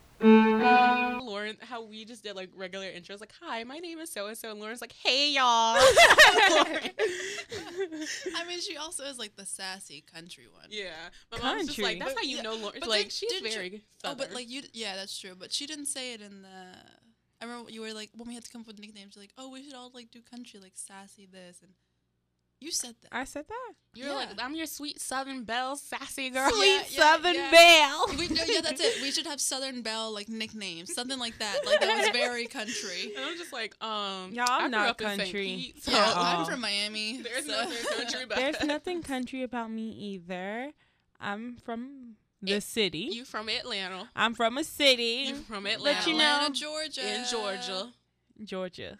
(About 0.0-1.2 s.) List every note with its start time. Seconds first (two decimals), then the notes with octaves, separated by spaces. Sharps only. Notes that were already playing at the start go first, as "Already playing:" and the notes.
0.22 A3
0.62 B3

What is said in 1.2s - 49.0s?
Lauren, how we just did like regular intros, like, "Hi, my name is so and so," and Lauren's like, "Hey, y'all." I mean, she also is like the sassy country one. yeah, my mom's just like, Country. "That's how you Yeah, know Lauren." Like, then she's didn't you- very. Oh, but like you, yeah, that's true. But she didn't say it in the. I remember you were like when we had to come up with nicknames. You're like, oh, we should all like do country, like sassy this, and you said that. I said that. You're Yeah. like, I'm your sweet Southern Belle, sassy girl. Sweet yeah, Southern yeah. Belle. We, no, yeah, that's it. We should have Southern Belle like nicknames, something like that. Like that was very country. And I'm just like, um, Y'all, I'm I grew not up in country. Pete, so Yeah. I'm from Miami. there's so- nothing country about There's nothing country about me either. I'm from the It- city. You from Atlanta? I'm from a city. You from Atlanta? But you know- Atlanta, Georgia. in Georgia. Georgia